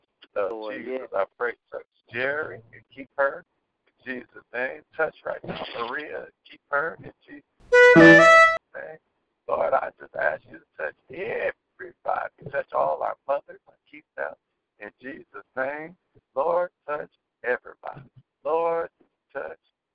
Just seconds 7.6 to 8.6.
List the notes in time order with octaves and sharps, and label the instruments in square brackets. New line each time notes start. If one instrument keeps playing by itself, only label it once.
[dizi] B4
[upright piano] E3 [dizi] D5 E5
[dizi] E5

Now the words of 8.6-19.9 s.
name. Lord, I just ask you to touch everybody, touch all our mothers and keep them in Jesus' name. Lord, touch everybody. Lord, touch,